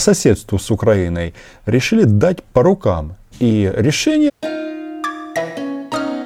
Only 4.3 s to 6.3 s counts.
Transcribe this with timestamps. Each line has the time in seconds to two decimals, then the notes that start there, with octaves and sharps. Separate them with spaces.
4.43 D#4 F4 F5
5.04 D6 G#6 A6
5.36 E3 B4 E5 A#6
5.57 C#4
5.92 B3 C#4 D#4 A#5 D#6 F6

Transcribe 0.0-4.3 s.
соседству с Украиной решили дать по рукам. И решение